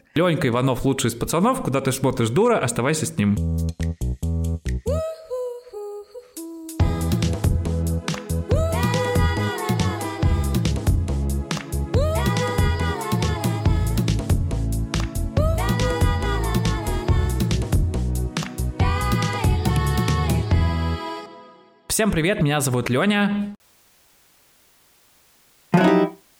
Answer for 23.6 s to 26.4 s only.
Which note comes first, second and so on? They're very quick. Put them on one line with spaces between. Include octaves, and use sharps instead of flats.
F3 F#3 E4 D#4 G4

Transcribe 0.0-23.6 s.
Ленька Иванов лучший из пацанов, куда ты смотришь дура, оставайся с ним. Всем привет, меня зовут Леня.